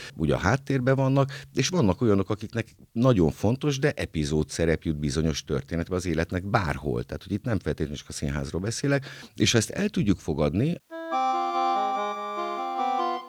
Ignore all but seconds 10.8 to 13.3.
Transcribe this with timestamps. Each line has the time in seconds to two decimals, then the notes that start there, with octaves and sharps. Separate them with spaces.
10.91 E4
11.12 C4 D6
11.33 F4
11.54 C4
11.75 G#3
11.95 G#3
12.16 G#3
12.37 F4
12.57 C4
12.78 B3 D6
12.98 F4 C6